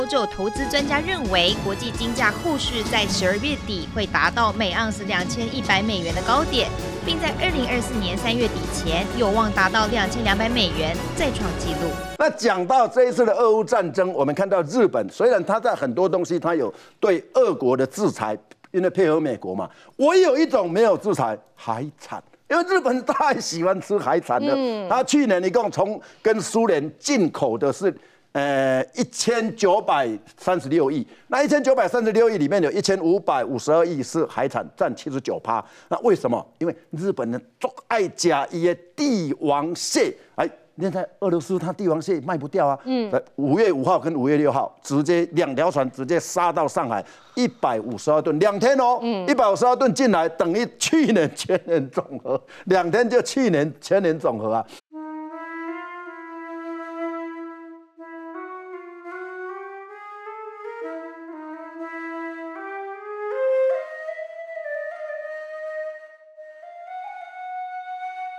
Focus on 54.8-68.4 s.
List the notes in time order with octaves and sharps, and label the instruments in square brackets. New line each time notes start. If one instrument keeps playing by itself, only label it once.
[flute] D#4
E4
F4
E4
E4
F#4
F4
F4
F#4
G4
G#4
A4
G#4
A#4
E4
E4
F4
D#4
E4
E4
G4
G#4
C5
F5
D#5
E5
E5
D#5
D5
D#5
F5
D#5
D5
D#5
D#5
F5
F#5
G#5
F#5
F5
F#5